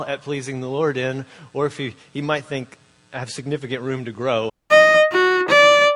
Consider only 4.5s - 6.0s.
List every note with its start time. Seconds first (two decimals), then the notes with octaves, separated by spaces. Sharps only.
4.70 D#5
5.12 F#4
5.49 D5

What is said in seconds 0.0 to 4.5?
at pleasing the Lord in, or if he, he might think I have significant room to grow.